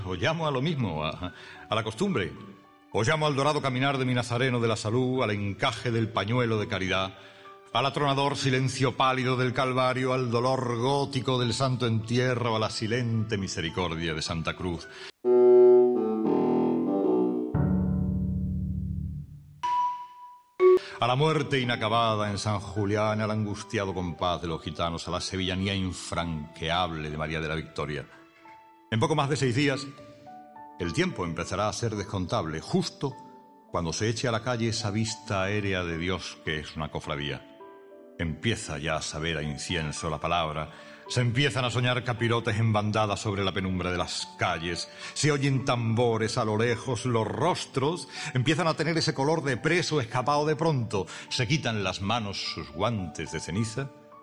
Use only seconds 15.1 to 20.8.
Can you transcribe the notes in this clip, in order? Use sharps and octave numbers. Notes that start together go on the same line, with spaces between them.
B2
A2
E1
G2
B1
D#1 G#1 F#2 D3
B5
F#4